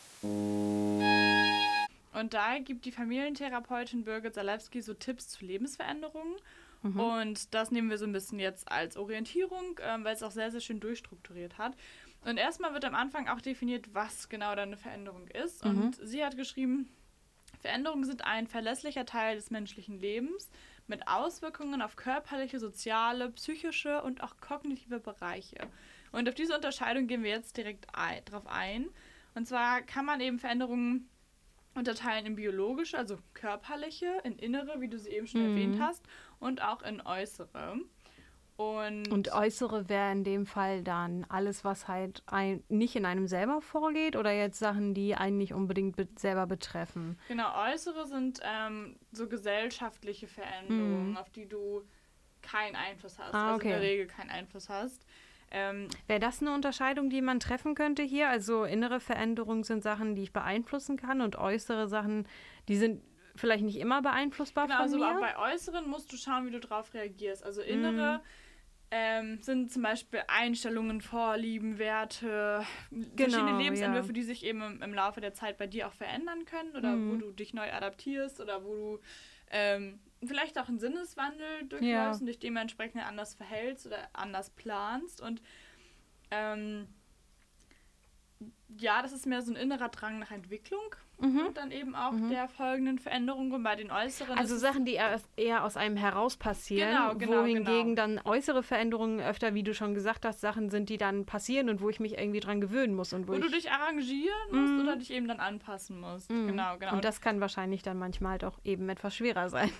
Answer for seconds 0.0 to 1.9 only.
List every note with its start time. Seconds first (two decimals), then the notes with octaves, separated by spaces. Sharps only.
0.23 G#2
1.01 G#5 A#5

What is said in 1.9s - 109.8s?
Und da gibt die Familientherapeutin Birgit Zalewski so Tipps zu Lebensveränderungen. Mhm. Und das nehmen wir so ein bisschen jetzt als Orientierung, ähm, weil es auch sehr, sehr schön durchstrukturiert hat. Und erstmal wird am Anfang auch definiert, was genau da eine Veränderung ist. Mhm. Und sie hat geschrieben, Veränderungen sind ein verlässlicher Teil des menschlichen Lebens mit Auswirkungen auf körperliche, soziale, psychische und auch kognitive Bereiche. Und auf diese Unterscheidung gehen wir jetzt direkt ein, drauf ein. Und zwar kann man eben Veränderungen unterteilen in biologische, also körperliche, in innere, wie du sie eben schon mhm. erwähnt hast, und auch in äußere. Und, und äußere wäre in dem Fall dann alles, was halt ein, nicht in einem selber vorgeht oder jetzt Sachen, die einen nicht unbedingt be selber betreffen? Genau, äußere sind ähm, so gesellschaftliche Veränderungen, mhm. auf die du keinen Einfluss hast, ah, okay. also in der Regel keinen Einfluss hast. Ähm, Wäre das eine Unterscheidung, die man treffen könnte hier? Also innere Veränderungen sind Sachen, die ich beeinflussen kann und äußere Sachen, die sind vielleicht nicht immer beeinflussbar genau, von also mir? Also bei äußeren musst du schauen, wie du darauf reagierst. Also innere... Mm ähm, sind zum Beispiel Einstellungen, Vorlieben, Werte, genau, verschiedene Lebensentwürfe, ja. die sich eben im, im, Laufe der Zeit bei dir auch verändern können oder mhm. wo du dich neu adaptierst oder wo du ähm, vielleicht auch einen Sinneswandel durchläufst ja. und dich dementsprechend anders verhältst oder anders planst und ähm, ja, das ist mehr so ein innerer Drang nach Entwicklung mhm. und dann eben auch mhm. der folgenden Veränderungen und bei den äußeren. Also Sachen, die eher aus einem heraus passieren, genau, genau, wohingegen genau. dann äußere Veränderungen öfter, wie du schon gesagt hast, Sachen sind, die dann passieren und wo ich mich irgendwie dran gewöhnen muss und wo, wo du dich arrangieren musst mhm. oder dich eben dann anpassen musst. Mhm. Genau, genau. Und das kann wahrscheinlich dann manchmal halt auch eben etwas schwerer sein.